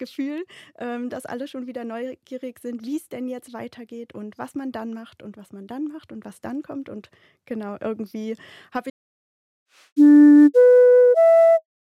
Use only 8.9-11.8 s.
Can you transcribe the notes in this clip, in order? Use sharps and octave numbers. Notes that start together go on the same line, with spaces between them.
D4
B4
E5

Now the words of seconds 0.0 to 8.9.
Gefühl, ähm, dass alle schon wieder neugierig sind, wie es denn jetzt weitergeht und was man dann macht und was man dann macht und was dann kommt. Und genau, irgendwie habe